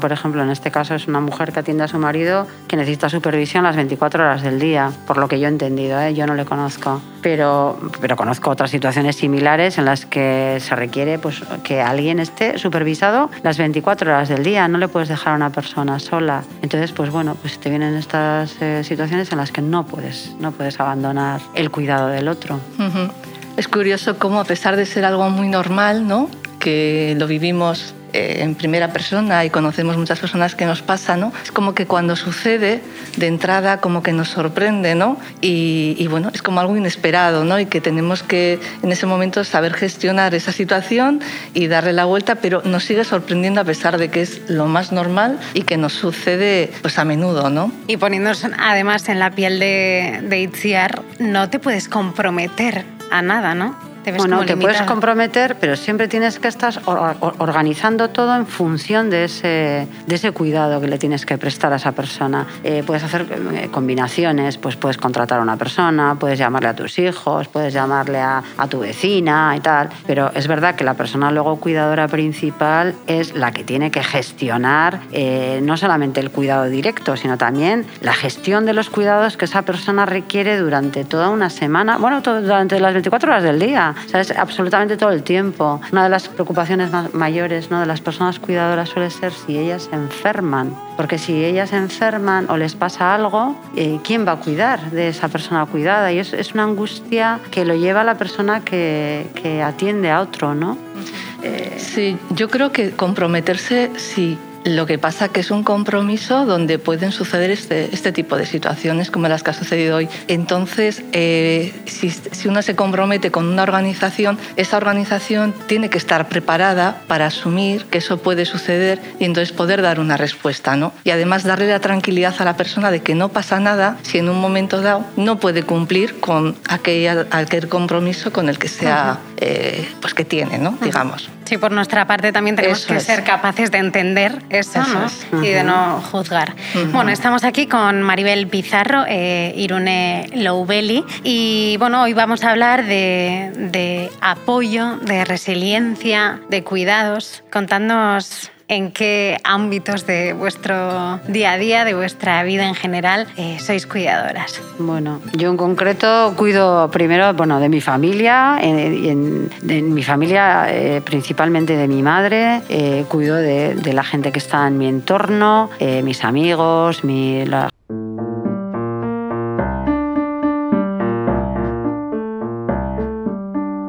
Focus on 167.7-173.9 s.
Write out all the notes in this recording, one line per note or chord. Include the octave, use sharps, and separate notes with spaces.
A2
A#2
G3
A#2
A#3
A#2
C2
D4
D4
D4
G3
A#2
C2
A#2
D4
A3
A#2
C2
A3
G3
D4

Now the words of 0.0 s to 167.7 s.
por ejemplo, en este caso es una mujer que atiende a su marido que necesita supervisión las 24 horas del día, por lo que yo he entendido, ¿eh? yo no le conozco. Pero, pero conozco otras situaciones similares en las que se requiere pues, que alguien esté supervisado las 24 horas del día. No le puedes dejar a una persona sola. Entonces, pues bueno, pues te vienen estas eh, situaciones en las que no puedes no puedes abandonar el cuidado del otro. Es curioso cómo a pesar de ser algo muy normal, ¿no? Que lo vivimos eh, en primera persona y conocemos muchas personas que nos pasa, ¿no? Es como que cuando sucede, de entrada como que nos sorprende, ¿no? Y, bueno, es como algo inesperado, ¿no? Y que tenemos que en ese momento saber gestionar esa situación y darle la vuelta, pero nos sigue sorprendiendo a pesar de que es lo más normal y que nos sucede pues a menudo, ¿no? Y poniéndonos además en la piel de, de Itziar, no te puedes comprometer a nada, ¿no? Bueno, te puedes comprometer, pero siempre tienes que estar organizando todo en función de ese, de ese cuidado que le tienes que prestar a esa persona. Eh, puedes hacer eh, combinaciones, pues puedes contratar a una persona, puedes llamarle a tus hijos, puedes llamarle a, a tu vecina y tal, pero es verdad que la persona luego cuidadora principal es la que tiene que gestionar eh, no solamente el cuidado directo, sino también la gestión de los cuidados que esa persona requiere durante toda una semana, bueno, durante las 24 horas del día. ¿Sabes? Absolutamente todo el tiempo. Una de las preocupaciones más mayores ¿no? de las personas cuidadoras suele ser si ellas se enferman. Porque si ellas se enferman o les pasa algo, eh, ¿quién va a cuidar de esa persona cuidada? Y es, es una angustia que lo lleva a la persona que, que atiende a otro, ¿no? sí, yo creo que comprometerse, sí, lo que pasa que es un compromiso donde pueden suceder este, este tipo de situaciones como las que ha sucedido hoy. Entonces, eh, si, si, uno se compromete con una organización, esa organización tiene que estar preparada para asumir que eso puede suceder y entonces poder dar una respuesta. ¿no? Y además darle la tranquilidad a la persona de que no pasa nada si en un momento dado no puede cumplir con aquel, aquel compromiso con el que sea, eh, pues que tiene, ¿no? digamos. Sí, por nuestra parte también tenemos que ser capaces de entender eso, ¿no? y de no juzgar. Bueno, estamos aquí con Maribel Pizarro, eh, Irune Loubeli, y bueno, hoy vamos a hablar de, de apoyo, de resiliencia, de cuidados. Contadnos en qué ámbitos de vuestro día a día, de vuestra vida en general, eh, sois cuidadoras. Bueno, yo en concreto cuido primero bueno, de mi familia, en, de mi familia eh, principalmente de mi madre, eh, cuido de, de, la gente que está en mi entorno, mis amigos, mi, la